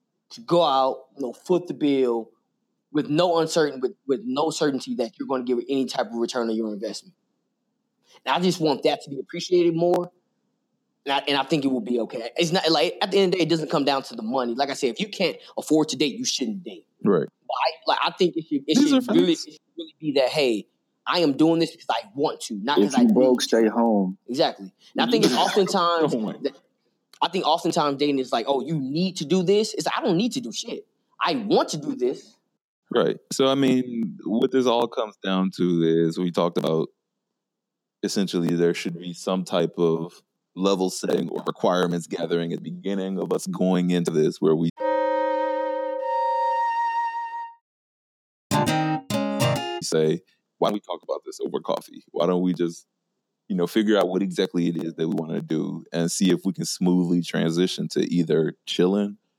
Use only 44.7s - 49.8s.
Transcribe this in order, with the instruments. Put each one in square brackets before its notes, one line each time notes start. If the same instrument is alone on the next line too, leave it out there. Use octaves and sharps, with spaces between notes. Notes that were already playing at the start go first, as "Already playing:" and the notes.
[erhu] D#4 [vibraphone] C5 C#5
[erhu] A#5
[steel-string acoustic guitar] A#2 D3 G3 G#3
D#3 C4 D#4
G#3 C#4
G#2 C3 D#3 C4 D5 A#5
F4 G#4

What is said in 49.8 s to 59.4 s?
say, why don't we talk about this over coffee? Why don't we just, you know, figure out what exactly it is that we want to do and see if we can smoothly transition to either chilling